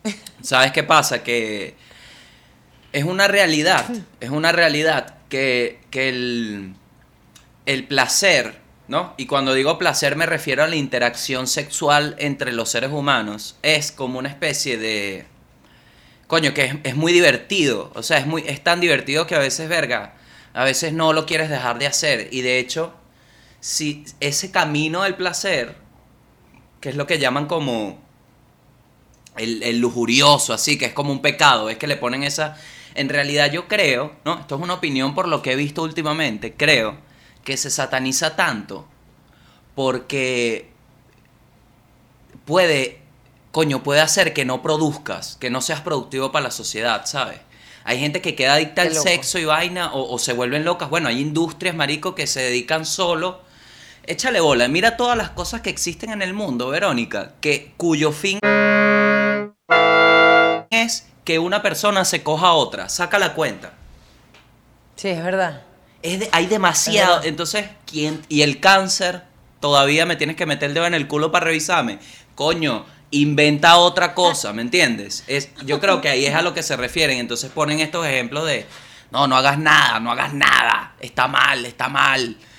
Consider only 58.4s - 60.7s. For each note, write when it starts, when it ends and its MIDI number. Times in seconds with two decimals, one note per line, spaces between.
58.44 59.37 49
58.44 59.37 56
59.71 60.54 45
59.71 60.54 52
59.71 60.54 77